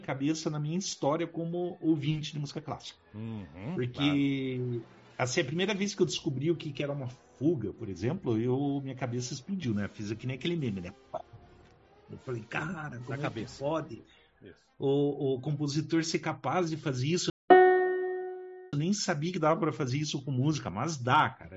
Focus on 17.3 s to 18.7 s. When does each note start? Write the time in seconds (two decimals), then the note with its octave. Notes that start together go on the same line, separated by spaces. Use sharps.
17.50 F#4